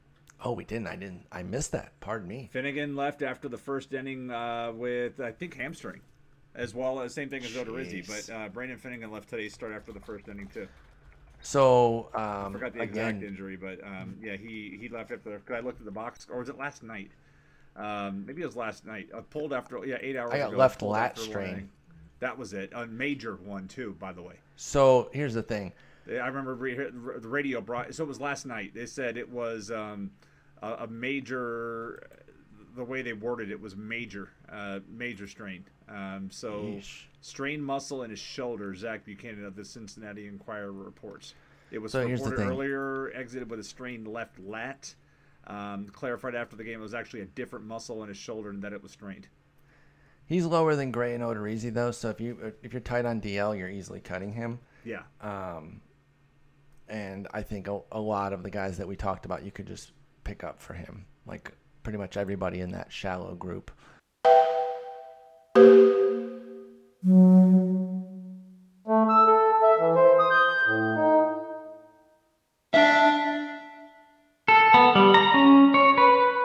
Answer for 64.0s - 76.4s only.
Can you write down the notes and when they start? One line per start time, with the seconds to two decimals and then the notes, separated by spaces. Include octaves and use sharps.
64.25 B4 E5 G5
65.55 A#3 G4 B4 C5
67.04 F#3
68.88 A3
69.09 E6
69.27 A4
69.63 E5
69.79 E3
69.95 C5
70.19 D#6
70.31 G6
70.66 A2
70.95 D#4
72.74 D4 E5
74.48 A4
74.74 B3
74.95 G3
75.14 A#5
75.34 C#4
75.74 C#5
75.98 B4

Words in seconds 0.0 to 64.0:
Oh, we didn't. I didn't. I missed that. Pardon me. Finnegan left after the first inning uh, with I think hamstring, as well as same thing as Odorizzi. But uh, Brandon Finnegan left today start after the first inning too. So um, I forgot the exact again, injury, but um, yeah, he he left after. Cause I looked at the box, or was it last night? Um, maybe it was last night. Uh, pulled after yeah eight hours. I got ago, left lat strain. That was it. A major one too, by the way. so here's the thing. I remember the radio brought. So it was last night. They said it was um, a, a major. The way they worded it was major, uh, major strain. Um, so Yeesh. strained muscle in his shoulder. Zach Buchanan of the Cincinnati Enquirer reports. It was So reported earlier. Exited with a strained left lat. Um, clarified after the game it was actually a different muscle in his shoulder and that it was strained. He's lower than Gray and Odorizzi though. So if you if you're tight on DL, you're easily cutting him. Yeah. Um, and I think a, a lot of the guys that we talked about, you could just pick up for him. Like pretty much everybody in that shallow group,